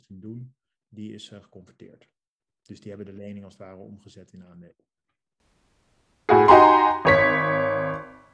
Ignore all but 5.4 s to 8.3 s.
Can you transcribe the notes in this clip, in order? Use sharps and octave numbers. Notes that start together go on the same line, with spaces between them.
A2 F#4 G#4
D#4 F#4 G4 G#5 A#5 C6
G#1 C#5 B6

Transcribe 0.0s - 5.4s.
toen doen, die is geconverteerd. Dus die hebben de lening als het ware omgezet in aandelen.